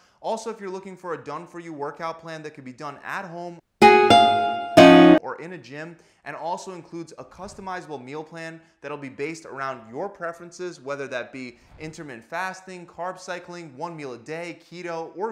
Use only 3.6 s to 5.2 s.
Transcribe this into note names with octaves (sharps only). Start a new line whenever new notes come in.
F#4 G#4
F5
F3 C#4 D#4 F#5